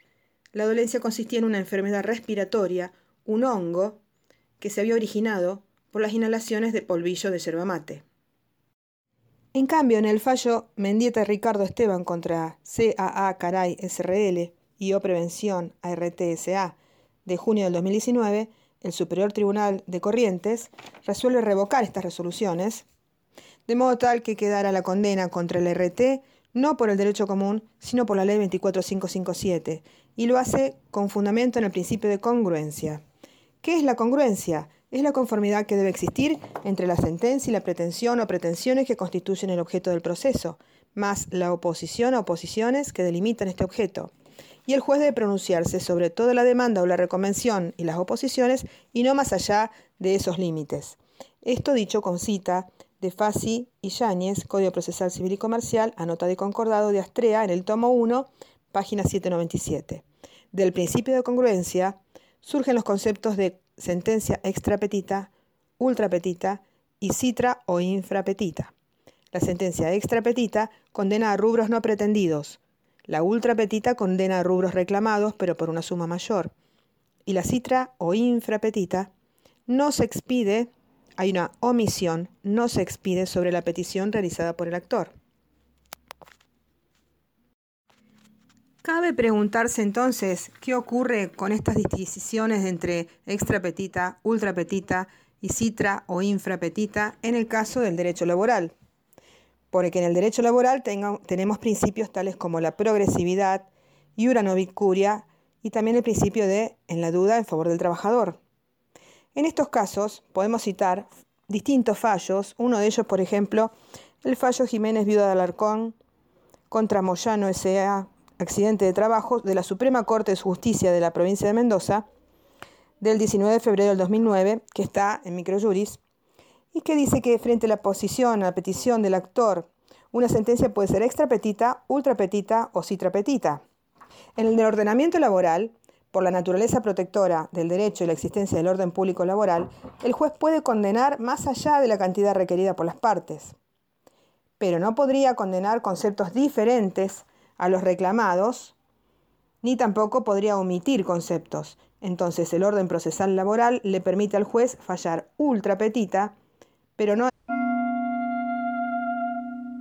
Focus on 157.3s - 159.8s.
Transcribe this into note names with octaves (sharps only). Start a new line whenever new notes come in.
B3 C#4 F5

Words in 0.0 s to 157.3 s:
La dolencia consistía en una enfermedad respiratoria, un hongo, que se había originado por las inhalaciones de polvillo de yerba mate. En cambio, en el fallo Mendieta Ricardo Esteban contra CAA Caray SRL y O Prevención ARTSA de junio del 2019, el Superior Tribunal de Corrientes resuelve revocar estas resoluciones, de modo tal que quedara la condena contra el RT no por el derecho común, sino por la Ley 24557, y lo hace con fundamento en el principio de congruencia. ¿Qué es la congruencia? Es la conformidad que debe existir entre la sentencia y la pretensión o pretensiones que constituyen el objeto del proceso, más la oposición o oposiciones que delimitan este objeto. Y el juez debe pronunciarse sobre toda la demanda o la reconvención y las oposiciones y no más allá de esos límites. Esto dicho con cita de Fasi y Yáñez, Código Procesal Civil y Comercial, anotado y concordado de Astrea en el tomo 1, página 797. Del principio de congruencia surgen los conceptos de sentencia extrapetita, ultrapetita y citra o infrapetita. La sentencia extrapetita condena a rubros no pretendidos. La ultrapetita condena a rubros reclamados, pero por una suma mayor. Y la citra o infrapetita no se expide, hay una omisión, no se expide sobre la petición realizada por el actor. Cabe preguntarse entonces qué ocurre con estas distinciones entre extrapetita, ultrapetita y citra o infrapetita en el caso del derecho laboral. Porque en el derecho laboral tenemos principios tales como la progresividad, iura curia y también el principio de en la duda en favor del trabajador. En estos casos podemos citar distintos fallos, uno de ellos, por ejemplo, el fallo Jiménez Viuda de Alarcón contra Moyano S.A accidente de trabajo de la Suprema Corte de Justicia de la provincia de Mendoza del 19 de febrero del 2009, que está en microjuris, y que dice que frente a la posición, a la petición del actor, una sentencia puede ser extrapetita, ultrapetita o citrapetita. En el ordenamiento laboral, por la naturaleza protectora del derecho y la existencia del orden público laboral, el juez puede condenar más allá de la cantidad requerida por las partes, pero no podría condenar conceptos diferentes a los reclamados, ni tampoco podría omitir conceptos. Entonces el orden procesal laboral le permite al juez fallar ultra petita, pero no